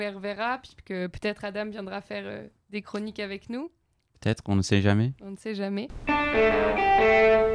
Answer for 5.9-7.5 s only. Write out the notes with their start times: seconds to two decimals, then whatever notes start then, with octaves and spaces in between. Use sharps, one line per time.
6.09 D4
6.34 A3
6.51 G#2
6.78 G4
6.98 A3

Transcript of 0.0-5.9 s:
les reverra, puis que peut-être Adam viendra faire euh, des chroniques avec nous. Peut-être, on ne sait jamais. On ne sait jamais.